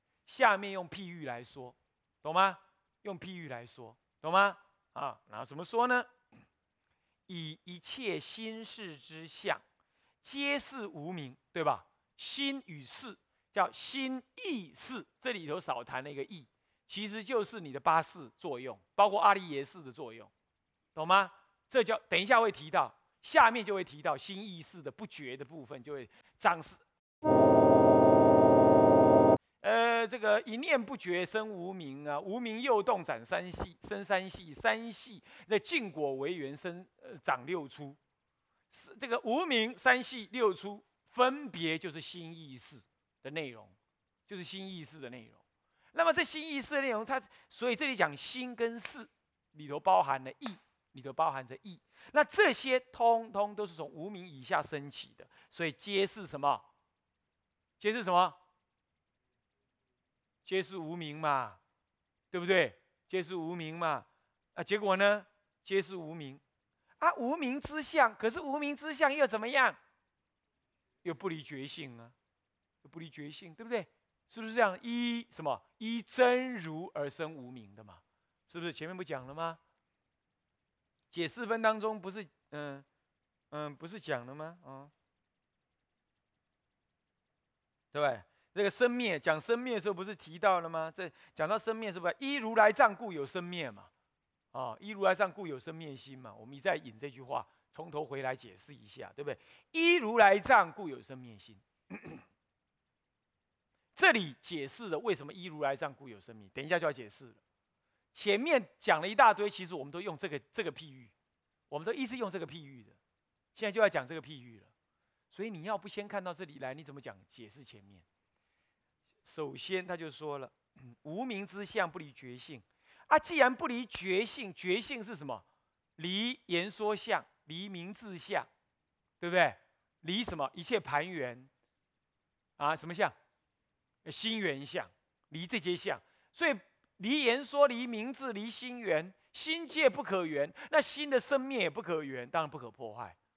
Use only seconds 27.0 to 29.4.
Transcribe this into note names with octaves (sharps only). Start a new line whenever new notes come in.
F#2 A2 C3 D#4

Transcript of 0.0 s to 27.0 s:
下面用譬喻来说，懂吗？用譬喻来说，懂吗？啊，然后怎么说呢？以一切心事之相，皆是无名，对吧？心与事叫心意识，这里头少谈了一个意，其实就是你的八识作用，包括阿利耶识的作用，懂吗？这叫等一下会提到，下面就会提到心意识的不觉的部分，就会长是，